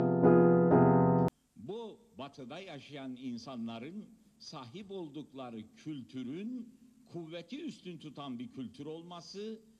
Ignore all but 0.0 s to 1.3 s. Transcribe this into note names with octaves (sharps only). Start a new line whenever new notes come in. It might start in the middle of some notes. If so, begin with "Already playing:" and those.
Already playing: C3 F3 B3 F4 G#4
C3 F3 B3 F4 G#4
C3 F3 B3 F4 G#4